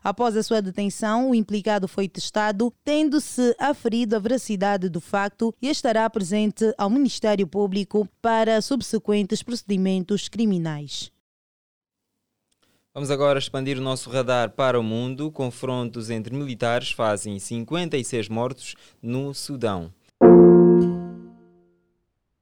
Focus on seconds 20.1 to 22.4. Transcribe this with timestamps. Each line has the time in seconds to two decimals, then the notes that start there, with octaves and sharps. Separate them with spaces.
20.21 F3 A#3 F4 A4 C5